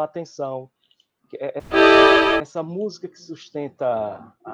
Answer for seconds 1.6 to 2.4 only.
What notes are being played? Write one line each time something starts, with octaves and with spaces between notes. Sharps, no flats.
E4 G4 A4 D5 D#5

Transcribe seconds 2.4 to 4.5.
essa música que sustenta